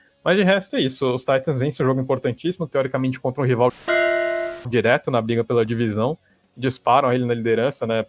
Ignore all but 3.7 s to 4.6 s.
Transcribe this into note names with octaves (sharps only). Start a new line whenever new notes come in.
F4 D#5 E5 F6 F#6 C7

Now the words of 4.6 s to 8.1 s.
direto na briga pela divisão, disparam ele na liderança, né?